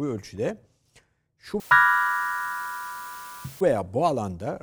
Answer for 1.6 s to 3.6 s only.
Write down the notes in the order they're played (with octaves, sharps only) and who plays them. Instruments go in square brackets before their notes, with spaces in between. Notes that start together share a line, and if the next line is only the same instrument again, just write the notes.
[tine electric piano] B5 D6 F6 F#6 G#6 A#6